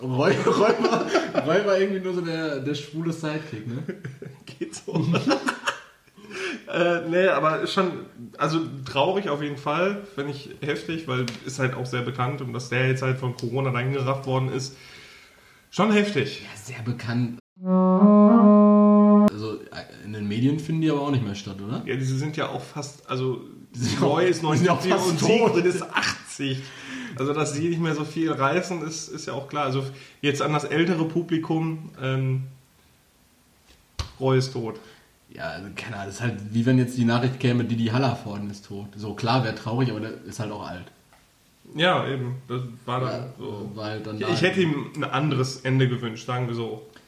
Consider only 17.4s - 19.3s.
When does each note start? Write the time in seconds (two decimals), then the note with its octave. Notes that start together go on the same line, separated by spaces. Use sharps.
17.59 F#3
17.99 G#3
18.28 A#3
18.38 G#3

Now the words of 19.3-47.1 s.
Also äh, in den Medien finden die aber auch nicht mehr statt, oder? Ja, diese sind ja auch fast, also Roy ist die sind ja auch 90 fast und tot. Siegfried ist 80. Also, dass sie nicht mehr so viel reißen, ist, ist ja auch klar. Also, jetzt an das ältere Publikum, ähm, Roy ist tot. Ja, also keine Ahnung, das ist halt wie wenn jetzt die Nachricht käme, Didi Hallervorden ist tot. So klar, wäre traurig, aber der ist halt auch alt. Ja, eben. Das war dann Ja, so. war halt dann Ich, ich hätte ihm ein anderes Ende gewünscht, sagen wir so.